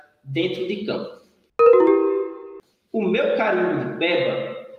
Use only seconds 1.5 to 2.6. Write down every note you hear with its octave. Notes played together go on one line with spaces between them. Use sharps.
A#4
B4
F#4
E4
G4